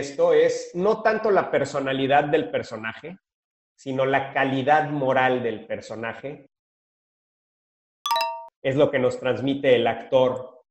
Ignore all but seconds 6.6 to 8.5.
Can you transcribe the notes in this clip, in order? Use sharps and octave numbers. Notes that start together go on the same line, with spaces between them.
D6
A#5
E5
A#5